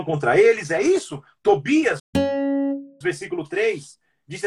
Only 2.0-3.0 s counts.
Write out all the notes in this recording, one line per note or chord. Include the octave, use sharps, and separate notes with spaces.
C#4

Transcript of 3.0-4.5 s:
versículo 3, disse